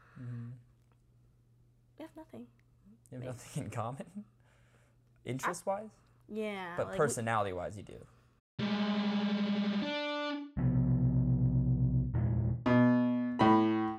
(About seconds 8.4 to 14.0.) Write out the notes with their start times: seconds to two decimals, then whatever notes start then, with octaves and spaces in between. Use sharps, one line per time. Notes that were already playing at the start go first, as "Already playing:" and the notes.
8.59 G3 G#3
9.82 D4
10.57 B1 C3 F3 B3
12.14 E2 A#2 E3 G#3
12.66 B2
13.39 A2 B5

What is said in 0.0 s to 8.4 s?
hmm we have nothing. You have Maybe. nothing in common, interest wise. Yeah. But like, personality wise, you do.